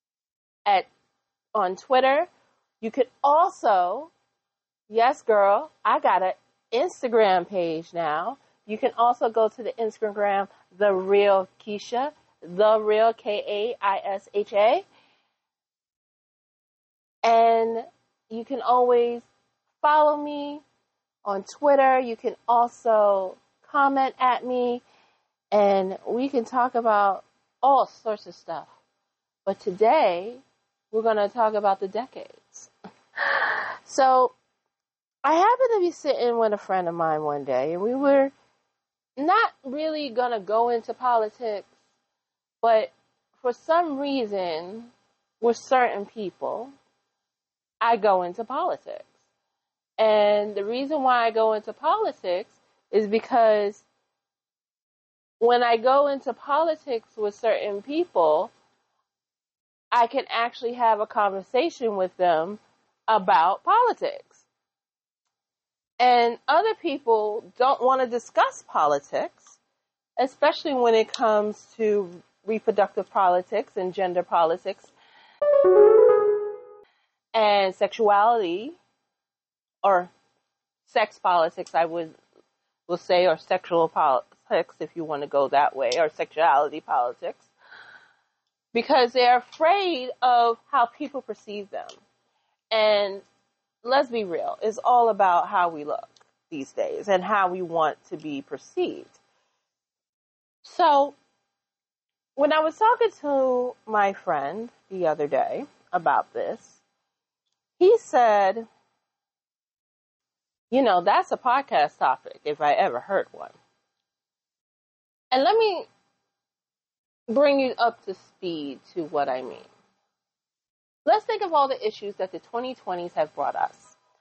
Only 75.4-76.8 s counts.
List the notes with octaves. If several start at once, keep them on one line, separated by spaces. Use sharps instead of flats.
D5
C#5
F#4
G#4
A4
B4
G#4
G#4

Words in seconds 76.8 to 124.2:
and sexuality or sex politics, I would will say, or sexual politics, if you want to go that way, or sexuality politics, because they're afraid of how people perceive them. And let's be real, it's all about how we look these days and how we want to be perceived. So, when I was talking to my friend the other day about this, he said, you know, that's a podcast topic if I ever heard one. And let me bring you up to speed to what I mean. Let's think of all the issues that the 2020s have brought us.